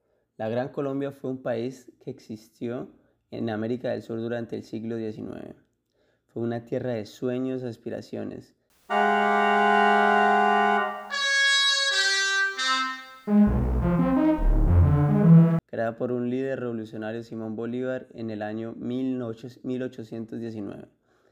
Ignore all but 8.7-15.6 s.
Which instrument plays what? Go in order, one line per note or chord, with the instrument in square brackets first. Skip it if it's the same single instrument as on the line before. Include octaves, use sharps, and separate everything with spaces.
[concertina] G#3 G4 F5 F#5 A#5
[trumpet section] C#5
G4
C4
[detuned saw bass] G#3
B1
B1
F3
C4
D#4
D1
F2
D3
G#3
E3